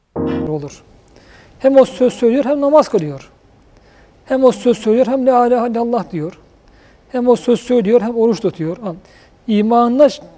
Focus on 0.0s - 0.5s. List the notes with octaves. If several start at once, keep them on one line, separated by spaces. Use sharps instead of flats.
F2 D#3 A#3